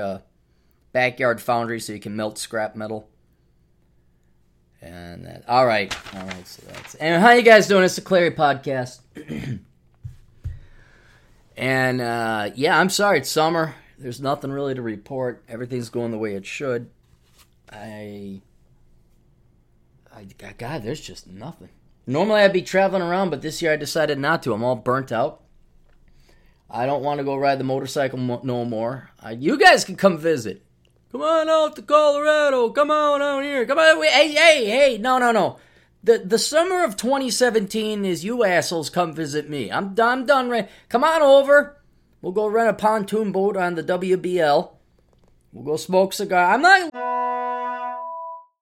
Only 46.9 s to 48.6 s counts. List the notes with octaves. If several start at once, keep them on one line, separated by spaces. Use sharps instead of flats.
B3 E5 B5